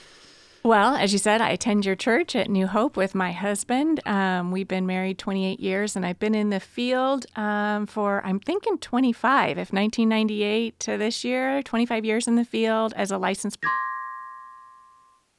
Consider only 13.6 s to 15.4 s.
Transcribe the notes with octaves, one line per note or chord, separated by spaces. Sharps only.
C6 D6 G#6 A#6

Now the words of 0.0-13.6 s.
Well, as you said, I attend your church at New Hope with my husband. Um, we've been married 28 years, and I've been in the field um, for, I'm thinking 25, if 1998 to this year, 25 years in the field as a licensed